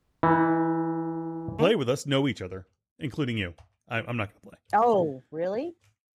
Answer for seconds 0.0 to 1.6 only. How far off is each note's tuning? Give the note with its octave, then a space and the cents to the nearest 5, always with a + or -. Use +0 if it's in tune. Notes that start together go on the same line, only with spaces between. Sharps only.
E3 -5 D#4 +40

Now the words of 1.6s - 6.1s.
play with us know each other, including you. I, I'm not going to play. oh, really?